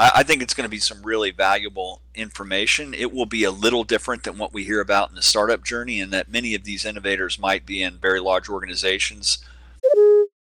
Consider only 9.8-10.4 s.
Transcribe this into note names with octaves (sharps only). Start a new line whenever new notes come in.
C5
D5
G#4